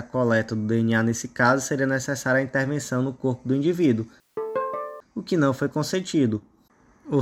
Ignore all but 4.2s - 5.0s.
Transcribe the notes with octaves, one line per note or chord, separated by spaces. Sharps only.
A4
C5
D5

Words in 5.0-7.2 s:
o que não foi consentido, ou